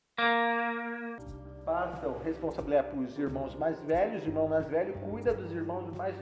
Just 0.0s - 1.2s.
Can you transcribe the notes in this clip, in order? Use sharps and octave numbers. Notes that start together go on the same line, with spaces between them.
A#3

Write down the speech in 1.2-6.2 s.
passam responsabilidade para os irmãos mais velhos, o irmão mais velho cuida dos irmãos mais